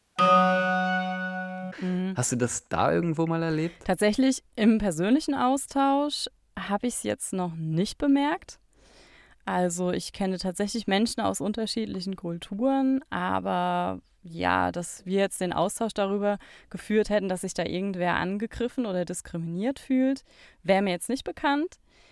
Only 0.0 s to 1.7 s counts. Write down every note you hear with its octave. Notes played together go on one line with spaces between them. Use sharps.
F#3 F#5 D#6